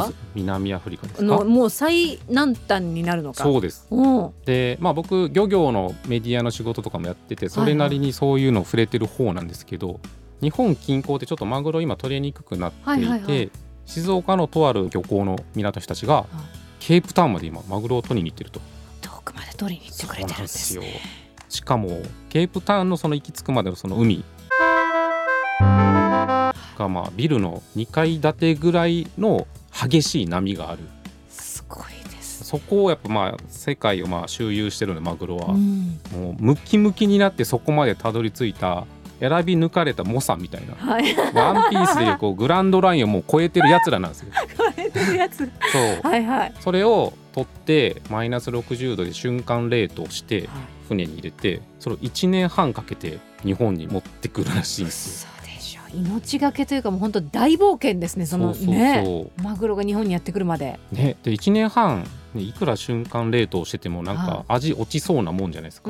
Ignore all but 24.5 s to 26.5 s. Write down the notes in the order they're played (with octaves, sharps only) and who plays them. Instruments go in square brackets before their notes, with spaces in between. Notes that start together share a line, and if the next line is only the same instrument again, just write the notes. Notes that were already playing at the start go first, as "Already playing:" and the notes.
Already playing: [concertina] C5
E4
E5
E4
E5
C5
G5
[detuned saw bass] G2 [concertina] C4
[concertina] A4
E4
C4
C4